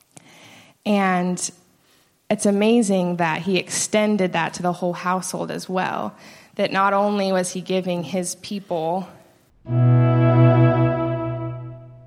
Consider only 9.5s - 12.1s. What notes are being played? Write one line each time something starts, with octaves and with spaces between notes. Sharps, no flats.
B2 E4